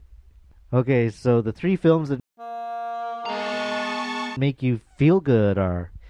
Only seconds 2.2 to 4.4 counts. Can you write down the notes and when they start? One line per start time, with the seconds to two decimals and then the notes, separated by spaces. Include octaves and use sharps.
2.39 A#3
3.26 G#3 B3 A5 A#5 C#6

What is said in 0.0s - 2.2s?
okay, so the three films that